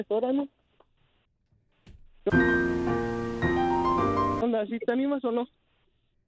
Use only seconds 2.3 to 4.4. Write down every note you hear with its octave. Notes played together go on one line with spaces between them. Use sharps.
F2 F3 A#3 G6
A#6
G6
A#2 A#3
F2 F3 C4 A#6
G5
A#5
C6
G2 G3 A#3 D6
C6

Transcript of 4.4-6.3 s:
onda? ¿Sí te animas o no?